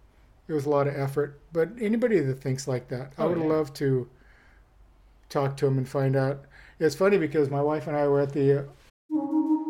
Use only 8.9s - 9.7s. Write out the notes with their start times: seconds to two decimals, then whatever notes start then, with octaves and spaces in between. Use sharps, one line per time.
9.10 D#4
9.16 C#4
9.31 D#4
9.46 D#4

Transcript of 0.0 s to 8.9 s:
it was a lot of effort. But anybody that thinks like that, I Oh, would yeah. love to talk to him and find out. It's funny because my wife and I were at the